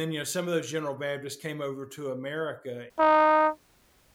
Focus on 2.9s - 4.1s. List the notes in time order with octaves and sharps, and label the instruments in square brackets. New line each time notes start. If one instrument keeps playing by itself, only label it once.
[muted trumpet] D#4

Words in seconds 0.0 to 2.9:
then you know some of those General Baptists came over to America